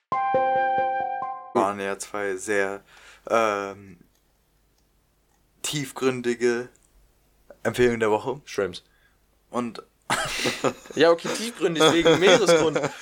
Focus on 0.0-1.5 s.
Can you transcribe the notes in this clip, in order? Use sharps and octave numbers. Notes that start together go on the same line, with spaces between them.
G5 C6
C5
C5
C5
F#5
C6